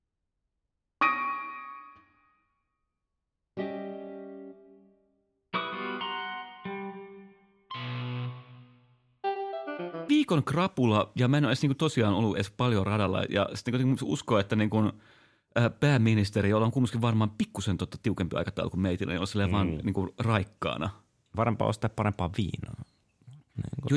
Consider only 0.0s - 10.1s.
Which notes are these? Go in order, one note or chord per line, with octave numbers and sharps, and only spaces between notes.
C#6 D#6 A#6 D7 D#7
G3 C#4 G4 D#5 E5
G3 E4 B4 C#6 D#6
G3 B3 F4 F#4
F#5 A#5 C6
G3
B2 C6
G4
G4
E5
D4
F3
E3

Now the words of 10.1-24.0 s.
viikon krapula ja mä en ole edes niin tosiaan ollut edes paljon radalla. Ja sitten niin uskoo, että niin kuin, äh, pääministeri, jolla on kumminkin varmaan pikkusen totta tiukempi aikataulu kuin meitä, niin on silleen mm. vaan niin kuin raikkaana. Parempaa ostaa parempaa viinaa. Ju,